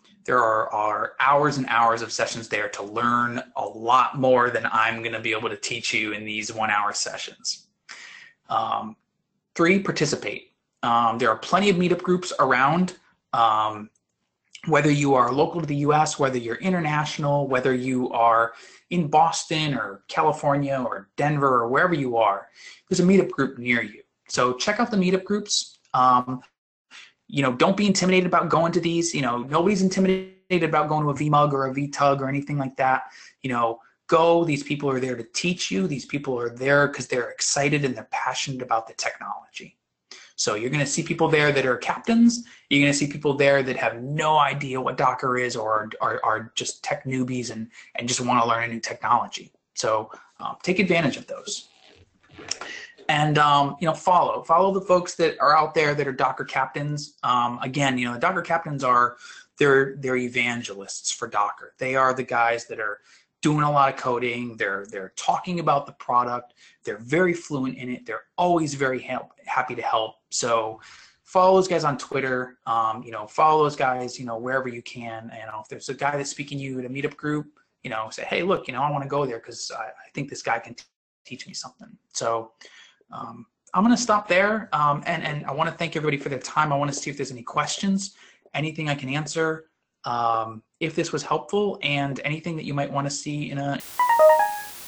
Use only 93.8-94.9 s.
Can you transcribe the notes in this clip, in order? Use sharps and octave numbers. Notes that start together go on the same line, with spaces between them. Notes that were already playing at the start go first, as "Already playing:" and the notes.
B5
A#5
D#5
A#5
G#5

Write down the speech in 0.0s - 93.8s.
there are, are hours and hours of sessions there to learn a lot more than I'm going to be able to teach you in these one hour sessions. Um, three, participate. Um, there are plenty of meetup groups around. Um, whether you are local to the US, whether you're international, whether you are in Boston or California or Denver or wherever you are, there's a meetup group near you. So check out the meetup groups. Um, you know, don't be intimidated about going to these. You know, nobody's intimidated about going to a VMUG or a VTUG or anything like that. You know, go. These people are there to teach you. These people are there because they're excited and they're passionate about the technology. So you're going to see people there that are captains. You're going to see people there that have no idea what Docker is or are, are just tech newbies and, and just want to learn a new technology. So um, take advantage of those. And um, you know, follow follow the folks that are out there that are Docker captains. Um, again, you know, the Docker captains are they're they're evangelists for Docker. They are the guys that are doing a lot of coding. They're they're talking about the product. They're very fluent in it. They're always very help, happy to help. So follow those guys on Twitter. Um, you know, follow those guys. You know, wherever you can. Know, if there's a guy that's speaking you at a meetup group, you know, say, hey, look, you know, I want to go there because I, I, think this guy can t- teach me something. So um, I'm going to stop there. Um, and and I want to thank everybody for their time. I want to see if there's any questions, anything I can answer um, if this was helpful and anything that you might want to see in a,